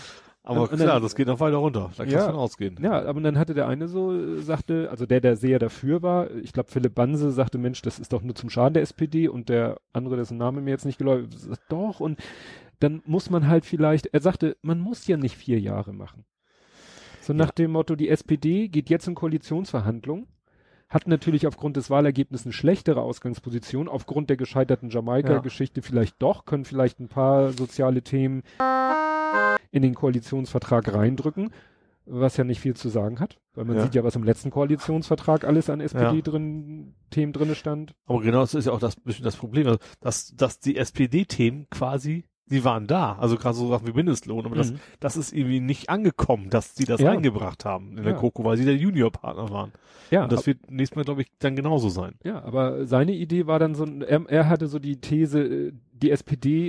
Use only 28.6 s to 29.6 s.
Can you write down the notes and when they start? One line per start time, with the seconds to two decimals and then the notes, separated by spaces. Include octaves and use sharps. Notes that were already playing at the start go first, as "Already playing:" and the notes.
Already playing: C4
28.89 D#4
29.33 G#3 C5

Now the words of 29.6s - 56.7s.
in den Koalitionsvertrag reindrücken, was ja nicht viel zu sagen hat, weil man ja. sieht ja, was im letzten Koalitionsvertrag alles an SPD drin, Themen drinne stand. Aber genau das ist ja auch das bisschen das Problem, also, dass, dass die SPD-Themen quasi die waren da, also gerade so Sachen wie Mindestlohn, aber mhm. das, das ist irgendwie nicht angekommen, dass die das ja. eingebracht haben in der ja. Koko, weil sie der Juniorpartner waren. Ja. Und das wird nächstes Mal, glaube ich, dann genauso sein. Ja, aber seine Idee war dann so, er, er hatte so die These, die SPD